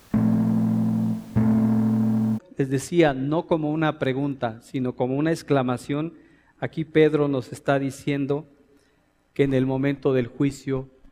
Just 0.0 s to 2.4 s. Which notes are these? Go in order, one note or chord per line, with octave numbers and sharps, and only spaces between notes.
A#2 F3 A3 C4
A#2 A3 C4